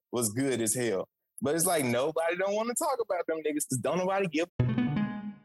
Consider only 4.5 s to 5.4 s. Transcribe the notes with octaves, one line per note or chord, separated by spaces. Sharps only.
B2
A3
B3
D3
G#3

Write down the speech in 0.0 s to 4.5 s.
was good as hell. But it's like nobody don't want to talk about them niggas because don't nobody give